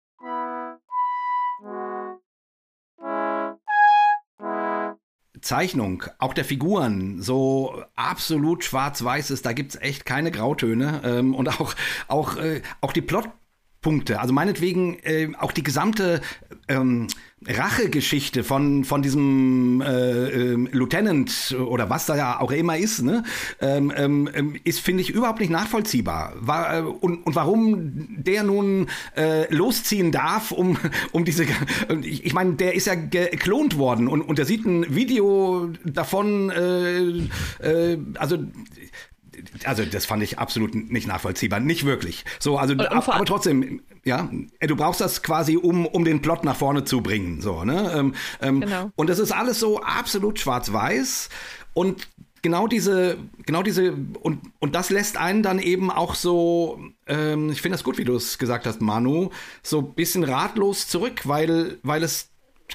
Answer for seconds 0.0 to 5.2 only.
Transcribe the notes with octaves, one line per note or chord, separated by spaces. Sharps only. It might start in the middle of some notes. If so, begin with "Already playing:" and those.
B3 E4 B5
B5
G#3 B3 F#4
G#3 C#4 E4
G#5
G#3 B3 E4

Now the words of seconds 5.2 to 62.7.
Zeichnung, auch der Figuren, so absolut schwarz-weiß ist, da gibt's echt keine Grautöne. Ähm, und auch, auch, äh, auch die Plot Punkte. Also meinetwegen äh, auch die gesamte ähm, Rachegeschichte von von diesem äh, äh, Lieutenant oder was da ja auch immer ist, ne, ähm, ähm, ist finde ich überhaupt nicht nachvollziehbar. War, äh, und, und warum der nun äh, losziehen darf, um um diese, ich, ich meine, der ist ja geklont worden und und der sieht ein Video davon, äh, äh, also also das fand ich absolut nicht nachvollziehbar, nicht wirklich. So, also ab, aber trotzdem, ja, du brauchst das quasi, um um den Plot nach vorne zu bringen, so ne. Ähm, ähm, genau. Und das ist alles so absolut schwarz-weiß und genau diese, genau diese, und, und das lässt einen dann eben auch so, ähm, ich finde das gut, wie du es gesagt hast, Manu, so bisschen ratlos zurück, weil, weil es